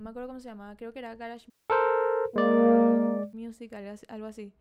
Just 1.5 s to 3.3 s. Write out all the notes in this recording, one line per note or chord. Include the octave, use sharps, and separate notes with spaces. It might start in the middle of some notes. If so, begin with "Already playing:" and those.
A4 A#4 C5
G#3 A#3 D5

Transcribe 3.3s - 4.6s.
Music, algo así.